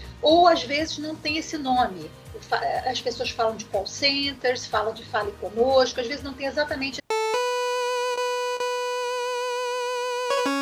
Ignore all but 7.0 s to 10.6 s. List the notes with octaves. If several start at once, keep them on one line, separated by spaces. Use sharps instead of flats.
A4
B4
B4
B4
C#5
B4
C#4 C#5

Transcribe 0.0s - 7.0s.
ou às vezes não tem esse nome. As pessoas falam de call centers, falam de Fale Conosco, às vezes não tem exatamente